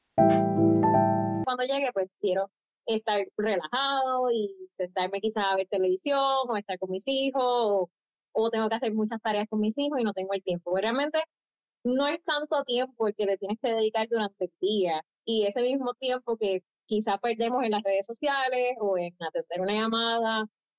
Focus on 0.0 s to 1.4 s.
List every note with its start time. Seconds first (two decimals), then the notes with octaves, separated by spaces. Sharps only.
0.18 A2 E3 G3 E5 G5
0.56 A2 E3 G3
0.83 A5
0.94 A2 E3 G3 E5 G5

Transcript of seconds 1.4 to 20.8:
cuando llegue, pues quiero estar relajado y sentarme quizás a ver televisión o estar con mis hijos o, tengo que hacer muchas tareas con mis hijos y no tengo el tiempo. Realmente no es tanto tiempo el que le tienes que dedicar durante el día y ese mismo tiempo que quizás perdemos en las redes sociales o en atender una llamada